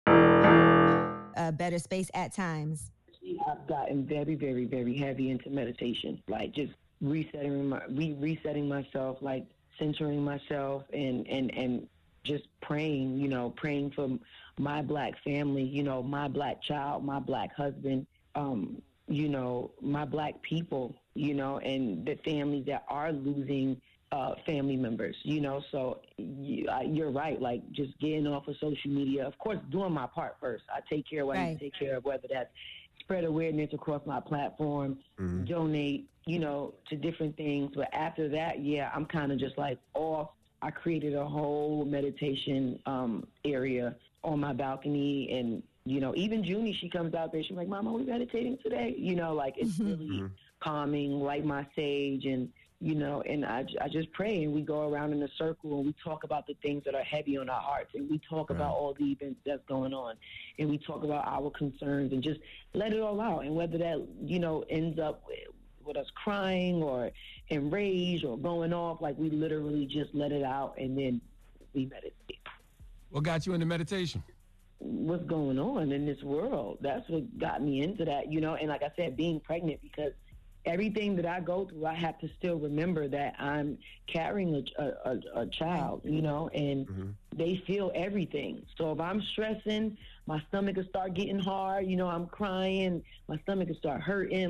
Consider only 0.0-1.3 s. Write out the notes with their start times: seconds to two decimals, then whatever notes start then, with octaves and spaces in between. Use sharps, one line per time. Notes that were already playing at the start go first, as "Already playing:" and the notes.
0.07 E1
0.44 E1